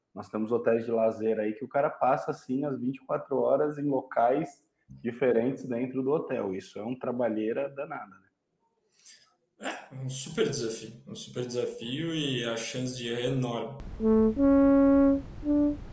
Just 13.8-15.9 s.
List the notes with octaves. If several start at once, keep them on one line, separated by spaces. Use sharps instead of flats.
A3
C#4
D4